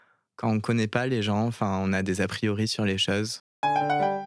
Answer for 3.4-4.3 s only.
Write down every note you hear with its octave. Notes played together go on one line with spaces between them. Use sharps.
D3 G#5
G5
D3
F#5
G3 G5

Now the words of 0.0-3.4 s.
Quand on connaît pas les gens, enfin, on a des a priori sur les choses,